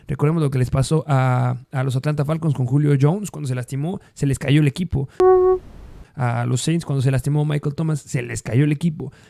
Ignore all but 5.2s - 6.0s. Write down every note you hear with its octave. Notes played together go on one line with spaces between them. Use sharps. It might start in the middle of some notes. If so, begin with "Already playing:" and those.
Already playing: F#4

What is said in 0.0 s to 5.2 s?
Recordemos lo que les pasó a, a, los Atlanta Falcons con Julio Jones cuando se lastimó, se les cayó el equipo.